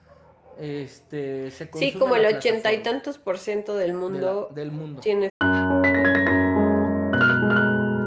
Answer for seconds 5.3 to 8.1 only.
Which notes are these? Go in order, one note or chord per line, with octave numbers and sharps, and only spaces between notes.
F#2 F#6
C#4
B6
C#4 A#6
G#6
A#6
F#2 A#6
G#3
G#3
B2 F#6
F6
F#6
G#3
F6
F#6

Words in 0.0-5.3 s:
Este, se sí, como el ochenta y tantos por ciento del mundo, del mundo tiene